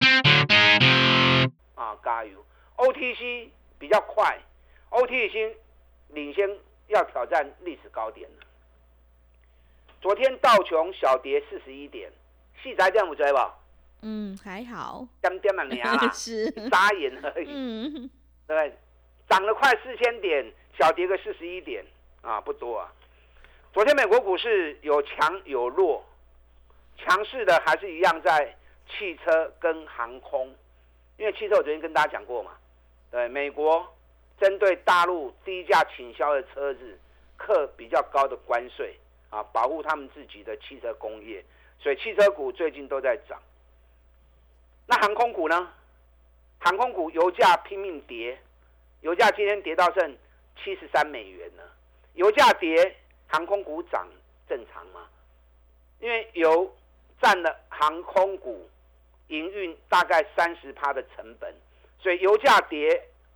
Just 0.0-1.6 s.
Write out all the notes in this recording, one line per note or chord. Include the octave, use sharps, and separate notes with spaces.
C4
D3 F#3
G#3 D#4
C3 F3